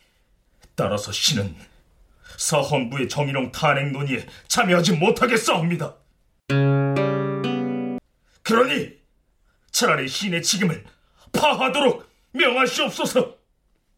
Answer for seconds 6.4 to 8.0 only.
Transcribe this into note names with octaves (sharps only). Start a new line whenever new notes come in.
C#3
G3
B3